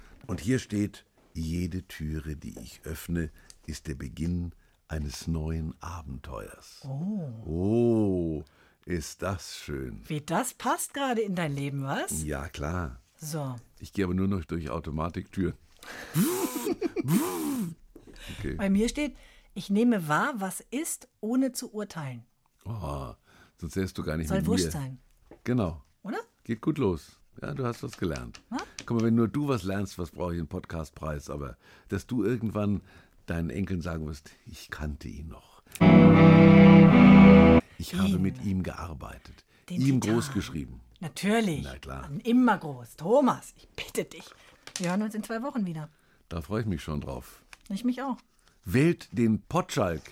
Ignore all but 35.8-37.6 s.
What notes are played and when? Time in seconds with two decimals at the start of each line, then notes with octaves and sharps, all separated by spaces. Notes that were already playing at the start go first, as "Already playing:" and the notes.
Already playing: G2 E3 F#3 A#3
36.12 E3 G3
36.89 E2 C#3 E3 G3 B3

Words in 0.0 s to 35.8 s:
Und hier steht, jede Türe, die ich öffne, ist der Beginn eines neuen Abenteuers. Oh. Oh, ist das schön. Wie das passt gerade in dein Leben, was? Ja, klar. So. Ich gehe aber nur noch durch Automatiktüren. okay. Bei mir steht, ich nehme wahr, was ist, ohne zu urteilen. Oh, sonst wärst du gar nicht Soll wurscht sein. Genau. Oder? Geht gut los. Ja, du hast was gelernt. Na? Guck mal, wenn nur du was lernst, was brauche ich einen Podcastpreis? Aber dass du irgendwann deinen Enkeln sagen wirst, ich kannte ihn noch.